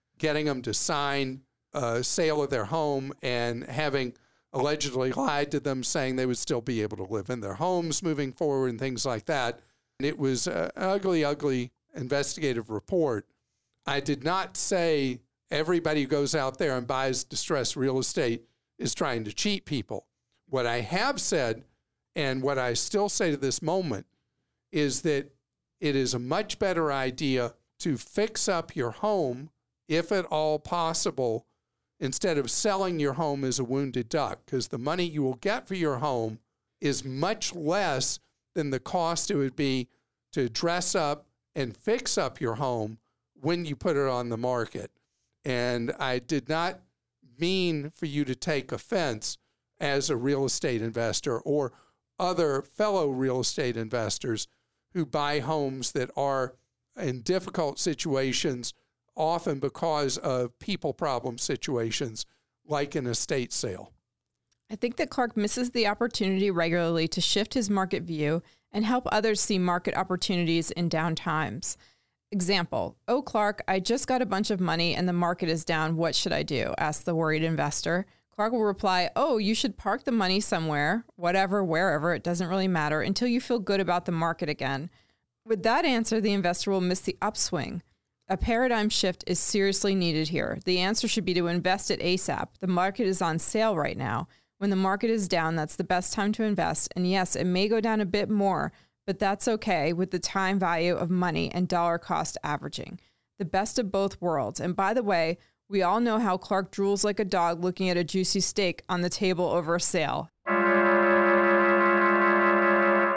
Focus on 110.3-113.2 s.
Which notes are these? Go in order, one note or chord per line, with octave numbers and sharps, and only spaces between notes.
G3 G#3 F4 C#5 E5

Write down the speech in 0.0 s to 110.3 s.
getting them to sign a sale of their home and having allegedly lied to them, saying they would still be able to live in their homes moving forward and things like that. And it was an ugly, ugly investigative report. I did not say everybody who goes out there and buys distressed real estate is trying to cheat people. What I have said, and what I still say to this moment, is that it is a much better idea to fix up your home, if at all possible, instead of selling your home as a wounded duck, because the money you will get for your home is much less than the cost it would be to dress up and fix up your home when you put it on the market. And I did not mean for you to take offense as a real estate investor or other fellow real estate investors who buy homes that are in difficult situations, often because of people problem situations like an estate sale. I think that Clark misses the opportunity regularly to shift his market view and help others see market opportunities in down times. Example Oh, Clark, I just got a bunch of money and the market is down. What should I do? asks the worried investor. Clark will reply, Oh, you should park the money somewhere, whatever, wherever, it doesn't really matter, until you feel good about the market again. With that answer, the investor will miss the upswing. A paradigm shift is seriously needed here. The answer should be to invest at ASAP. The market is on sale right now. When the market is down, that's the best time to invest. And yes, it may go down a bit more, but that's okay with the time value of money and dollar cost averaging. The best of both worlds. And by the way, we all know how Clark drools like a dog looking at a juicy steak on the table over a sale.